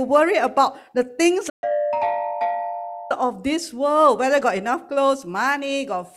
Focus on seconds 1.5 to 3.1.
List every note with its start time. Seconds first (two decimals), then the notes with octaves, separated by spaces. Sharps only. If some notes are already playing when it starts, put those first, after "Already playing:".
1.63 D5 F5
1.93 A#5
2.02 F5 A5
2.41 F5 A5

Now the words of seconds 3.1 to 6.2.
of this world, whether got enough clothes, money, got